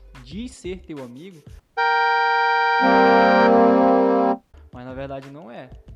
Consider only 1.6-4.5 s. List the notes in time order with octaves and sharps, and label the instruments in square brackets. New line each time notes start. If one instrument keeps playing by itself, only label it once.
[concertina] A#4 G5
[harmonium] G3 A#3 C4